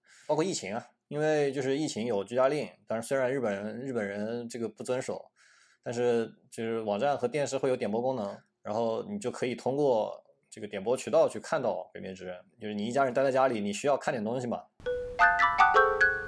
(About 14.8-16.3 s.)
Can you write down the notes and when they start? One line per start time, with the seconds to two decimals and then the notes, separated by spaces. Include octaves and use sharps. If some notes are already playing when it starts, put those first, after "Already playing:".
14.86 B4
15.19 F5 A5 D#6 F#6 G6 A6
15.39 B5 D6 E6 A6 B6
15.58 F#5 G5 A5 D6 D#6 F#6
15.74 G#4 A4 C5 C#6 E6 G6
16.01 F#6 G#6